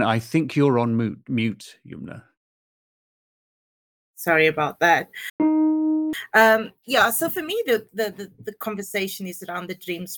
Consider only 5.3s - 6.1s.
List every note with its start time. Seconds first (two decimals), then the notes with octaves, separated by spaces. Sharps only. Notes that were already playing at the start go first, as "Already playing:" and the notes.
5.40 D#4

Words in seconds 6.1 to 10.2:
Um, yeah so for me the, the, the the conversation is around the dreams